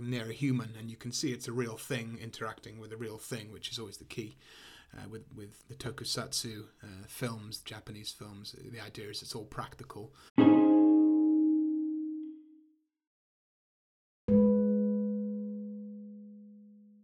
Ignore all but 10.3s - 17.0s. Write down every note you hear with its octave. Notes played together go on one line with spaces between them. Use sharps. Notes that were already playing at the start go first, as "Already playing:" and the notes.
C#4 D#4 G#4 C5 G#5
G#3 B4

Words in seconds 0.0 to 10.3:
near a human, and you can see it's a real thing interacting with a real thing, which is always the key. Uh, with with the tokusatsu uh, films, Japanese films, the idea is it's all practical,